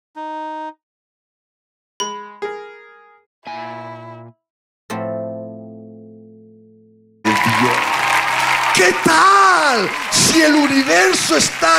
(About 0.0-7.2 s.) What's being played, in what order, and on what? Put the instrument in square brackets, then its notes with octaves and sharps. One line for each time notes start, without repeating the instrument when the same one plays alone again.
[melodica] D#4
[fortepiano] G#3 [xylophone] B5
[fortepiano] G#4 A#4
[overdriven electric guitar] A#2 G#5 [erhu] E4
[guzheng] A2 F3 A3 C4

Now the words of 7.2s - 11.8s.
Dios. ¿Qué tal si el universo está